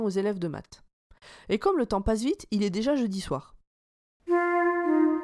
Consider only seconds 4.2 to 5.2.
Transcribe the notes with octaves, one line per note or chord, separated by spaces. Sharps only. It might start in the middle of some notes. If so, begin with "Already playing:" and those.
F4
D#4